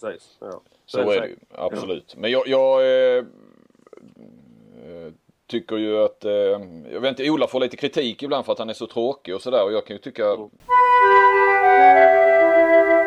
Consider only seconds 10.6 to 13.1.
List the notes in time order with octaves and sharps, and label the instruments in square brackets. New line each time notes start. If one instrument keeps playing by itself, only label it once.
[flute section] B4 B5
B4
G4
B4
G4 A5
B4 G5
G4 F#5
C#4
G4 E5
G4
G4
E4
E4
G4
E4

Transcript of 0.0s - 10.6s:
Precis. Ja. Så, så är det ju. Absolut. Ja. Men jag, jag eh, tycker ju att, eh, jag vet inte, Ola får lite kritik ibland för att han är så tråkig och sådär och jag kan ju tycka mm.